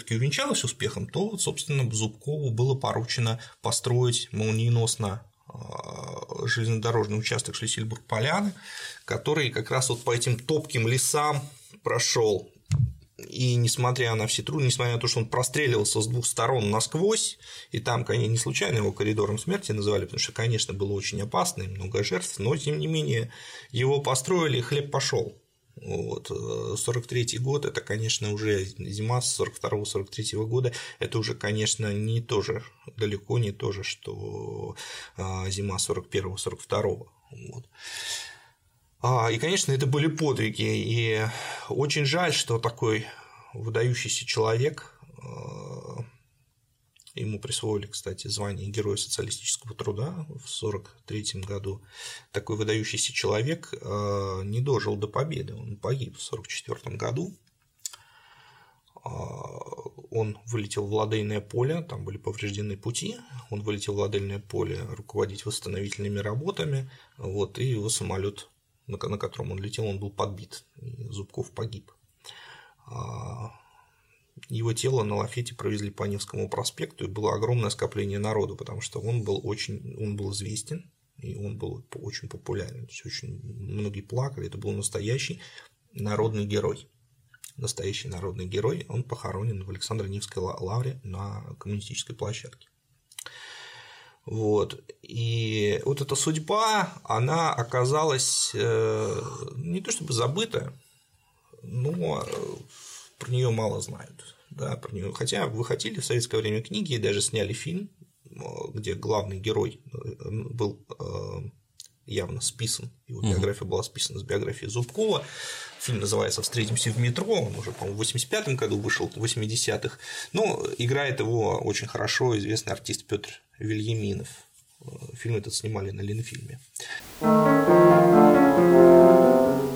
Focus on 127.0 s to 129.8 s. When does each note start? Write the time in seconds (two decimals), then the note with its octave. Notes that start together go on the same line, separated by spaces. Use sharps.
127.23 D#3 A3
127.45 C#4
127.67 D#3 F3
127.90 F4
128.12 D3 A3
128.34 C#4
128.41 C#3
128.57 F3
128.71 C3
128.79 F4
129.01 F#3
129.23 B3
129.46 C#3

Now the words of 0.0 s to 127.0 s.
таки увенчалась успехом, то, собственно, Зубкову было поручено построить молниеносно а, железнодорожный участок Шлиссельбург-Поляны, который как раз вот по этим топким лесам прошел и несмотря на все трудности, несмотря на то, что он простреливался с двух сторон насквозь, и там, конечно, не случайно его коридором смерти называли, потому что, конечно, было очень опасно и много жертв, но, тем не менее, его построили, и хлеб пошел. Вот. 43 э, год это, конечно, уже зима с 42-43 года, это уже, конечно, не то же, далеко не то же, что э, зима 41-42. Вот. А, и, конечно, это были подвиги, и очень жаль, что такой выдающийся человек э, Ему присвоили, кстати, звание Героя социалистического труда в 1943 году. Такой выдающийся человек э, не дожил до победы, он погиб в 1944 году. Э, он вылетел в ладейное поле, там были повреждены пути, он вылетел в ладейное поле руководить восстановительными работами, вот, и его самолет, на котором он летел, он был подбит, и Зубков погиб. Его тело на лафете провезли по Невскому проспекту, и было огромное скопление народу, потому что он был очень, он был известен, и он был очень популярен. То есть очень многие плакали, это был настоящий народный герой. Настоящий народный герой, он похоронен в Александро-Невской лавре на коммунистической площадке. Вот. И вот эта судьба, она оказалась э, не то чтобы забыта, но про нее мало знают. Да, про нее. Хотя выходили в советское время книги и даже сняли фильм, где главный герой э, был э, явно списан, его биография была списана с биографии Зубкова. Фильм называется «Встретимся в метро», он уже, по-моему, в 85 году вышел, в 80-х. Но играет его очень хорошо известный артист Петр Вильяминов. Э, фильм этот снимали на Ленфильме.